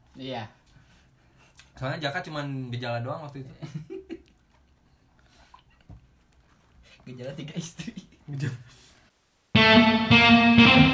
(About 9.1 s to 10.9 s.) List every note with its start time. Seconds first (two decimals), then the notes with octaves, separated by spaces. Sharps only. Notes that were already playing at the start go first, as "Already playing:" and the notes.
9.56 A3
10.11 A#3
10.59 A#3
10.66 C4